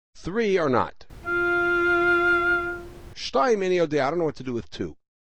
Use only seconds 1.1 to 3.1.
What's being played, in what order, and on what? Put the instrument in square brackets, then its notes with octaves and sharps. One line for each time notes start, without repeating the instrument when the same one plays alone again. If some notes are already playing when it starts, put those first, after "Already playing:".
[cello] F4 [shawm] F5